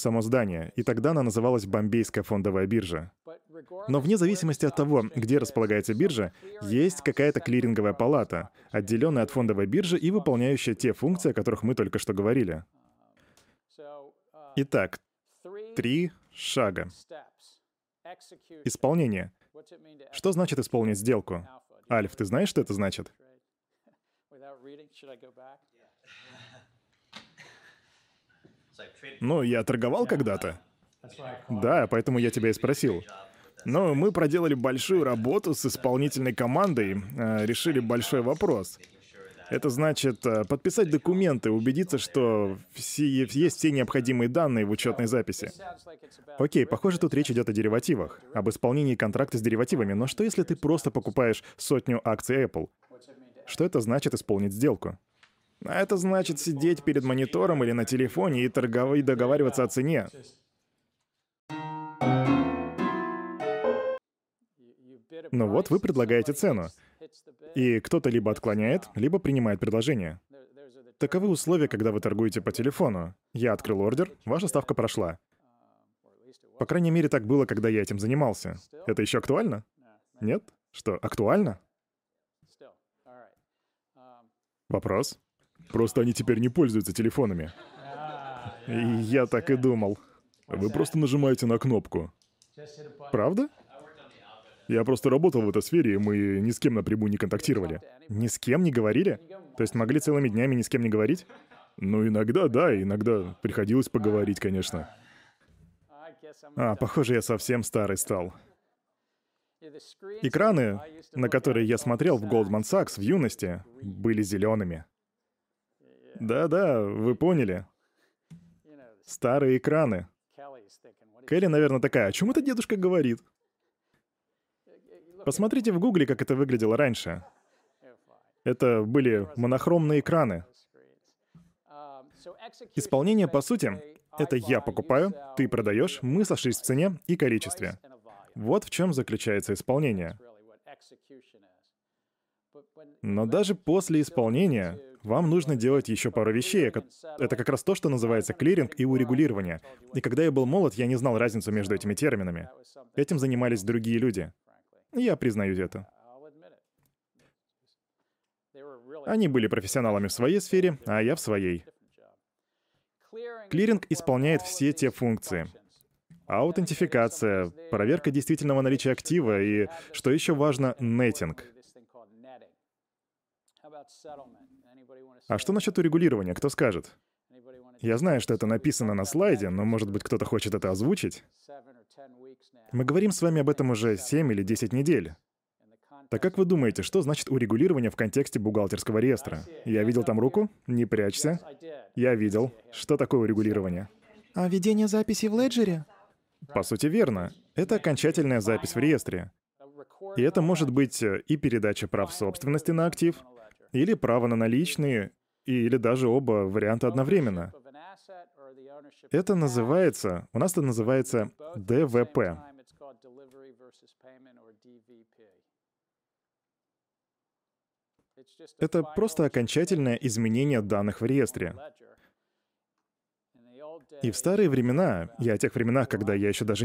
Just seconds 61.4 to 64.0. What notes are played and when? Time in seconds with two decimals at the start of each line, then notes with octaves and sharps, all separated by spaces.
61.50 D#3
62.01 C3 D#4 C#5 F#5
62.25 E2 A3 C4 C#4 F4
62.78 F#3 B3 E4 F4
63.40 A4 D#5 F#5
63.64 C5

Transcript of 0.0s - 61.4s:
само здание, и тогда она называлась Бомбейская фондовая биржа. Но вне зависимости от того, где располагается биржа, есть какая-то клиринговая палата, отделенная от фондовой биржи и выполняющая те функции, о которых мы только что говорили. Итак, три шага. Исполнение. Что значит исполнить сделку? Альф, ты знаешь, что это значит? Ну, я торговал когда-то. Да, поэтому я тебя и спросил. Но мы проделали большую работу с исполнительной командой, э, решили большой вопрос. Это значит э, подписать документы, убедиться, что все, есть все необходимые данные в учетной записи. Окей, похоже, тут речь идет о деривативах, об исполнении контракта с деривативами, но что если ты просто покупаешь сотню акций Apple? Что это значит исполнить сделку? А это значит сидеть перед монитором или на телефоне и торговать, договариваться о цене.